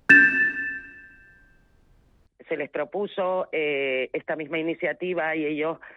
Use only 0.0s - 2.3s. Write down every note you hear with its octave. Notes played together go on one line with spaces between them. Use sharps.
G6 A6 E7